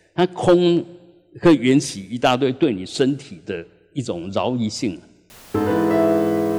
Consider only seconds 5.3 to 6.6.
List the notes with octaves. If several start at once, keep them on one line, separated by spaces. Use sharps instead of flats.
G#2 A4
E3 B4
E5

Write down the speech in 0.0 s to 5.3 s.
它空可以缘起一大堆对你身体的一种饶益性，